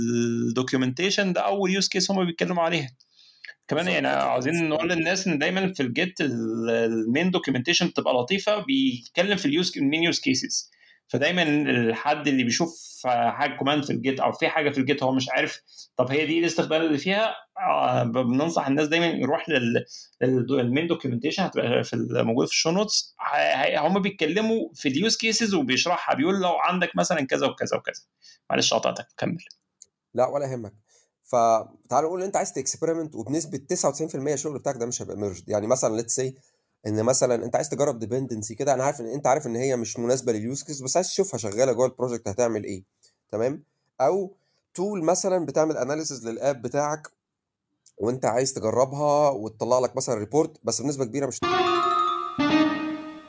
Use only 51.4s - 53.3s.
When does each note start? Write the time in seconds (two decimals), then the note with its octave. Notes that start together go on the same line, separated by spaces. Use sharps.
51.43 F4 D6
51.51 F#4 C#6
51.58 F4 D6
51.67 D#6
51.75 E6
51.83 D#6
51.91 E6
51.99 D#6
52.07 D6
52.40 D4
52.50 D#4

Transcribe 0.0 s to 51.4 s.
documentation ده أول use case هم بيتكلموا عليها. كمان يعني عاوزين نقول للناس إن دايما في ال Git ال main documentation بتبقى لطيفة. بيتكلم في ال use ال main use cases فدايما الحد اللي بيشوف حاجة command في ال Git أو في حاجة في ال Git هو مش عارف طب هي دي إيه الاستخدام اللي فيها؟ بننصح الناس دايما يروح لل main documentation هتبقى في موجود في ال show notes هم بيتكلموا في ال use cases وبيشرحها بيقول لو عندك مثلا كذا وكذا وكذا. معلش قطعتك كمل. لا ولا يهمك. فتعال نقول أنت عايز ت experiment وبنسبة 99% الشغل بتاعك ده مش هيبقى merged يعني مثلا let's say إن مثلا أنت عايز تجرب dependency كده أنا عارف إن أنت عارف إن هي مش مناسبة لل use case بس عايز تشوفها شغالة جوه ال project هتعمل إيه تمام؟ أو tool مثلا بتعمل analysis لل app بتاعك وأنت عايز تجربها وتطلع لك مثلا report بس بنسبة كبيرة مش